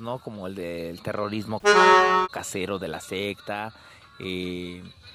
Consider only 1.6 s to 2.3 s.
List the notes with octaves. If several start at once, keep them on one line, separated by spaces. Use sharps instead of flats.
G#3
F#3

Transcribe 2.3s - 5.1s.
casero de la secta, eh,